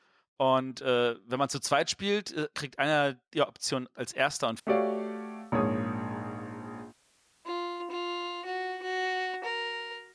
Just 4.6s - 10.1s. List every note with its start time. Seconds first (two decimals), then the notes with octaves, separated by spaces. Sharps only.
4.67 A3 F#4 G4 C#5 D5 F5
5.52 A#1 G#2 A#3 C#5 D#6
7.45 F4
7.90 F4
8.45 F#4
8.82 F#4
9.44 A#4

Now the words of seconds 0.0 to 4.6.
Und äh, wenn man zu zweit spielt, äh, kriegt einer die Option als erster und